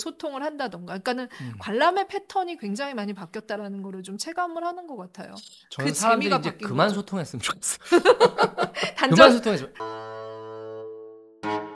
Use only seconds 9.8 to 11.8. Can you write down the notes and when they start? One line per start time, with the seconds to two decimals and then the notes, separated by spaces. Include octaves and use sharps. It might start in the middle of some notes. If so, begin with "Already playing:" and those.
Already playing: A2
11.43 G#2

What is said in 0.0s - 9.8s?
소통을 한다던가 그러니까는 음. 관람의 패턴이 굉장히 많이 바뀌었다라는 거를 좀 체감 을 하는 것 같아요. 저는 그 사람들이 이제 그만 거죠. 소통했으면 좋겠어. 그만 단절 소통했으면.